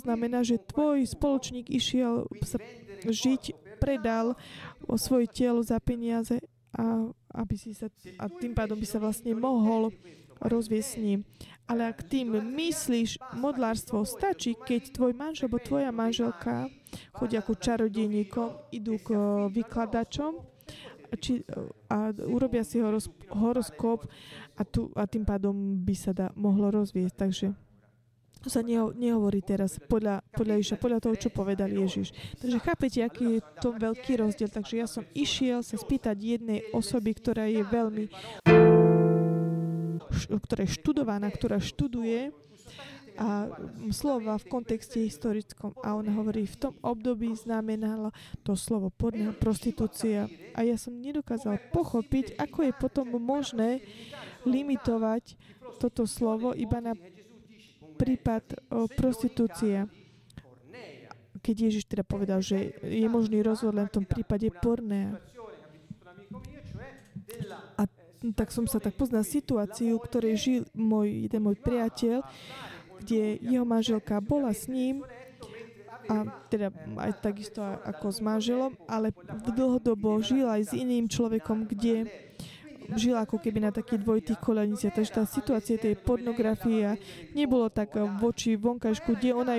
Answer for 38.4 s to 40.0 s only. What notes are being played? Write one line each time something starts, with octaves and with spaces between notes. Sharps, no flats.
E3 A3 F4 A4